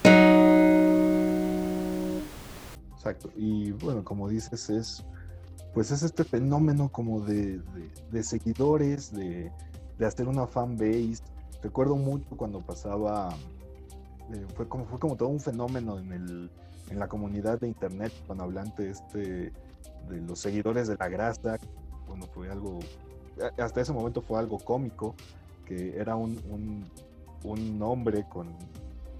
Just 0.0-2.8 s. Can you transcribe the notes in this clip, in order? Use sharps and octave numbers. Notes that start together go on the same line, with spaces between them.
F#3 D#4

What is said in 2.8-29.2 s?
Exacto. Y bueno, como dices, es pues es este fenómeno como de, de- seguidores, de, de hacer una fan base. Recuerdo mucho cuando pasaba, eh, fue como fue como todo un fenómeno en el en la comunidad de internet cuando hablante este de los seguidores de la grasa. Bueno, fue algo a- hasta ese momento fue algo cómico que era un, un, un hombre con